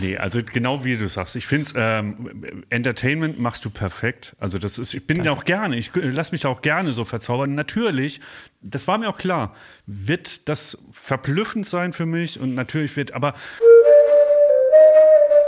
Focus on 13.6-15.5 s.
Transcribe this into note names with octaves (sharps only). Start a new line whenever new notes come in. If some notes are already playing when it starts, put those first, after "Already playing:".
A#4
D5
D5
D5
C5
D#5
D#5
D5
D5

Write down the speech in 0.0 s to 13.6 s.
Nee, also genau wie du sagst. Ich finde, ähm, Entertainment machst du perfekt. Also das ist, ich bin ja auch gerne, ich lass mich auch gerne so verzaubern. Natürlich, das war mir auch klar, wird das verblüffend sein für mich und natürlich wird, aber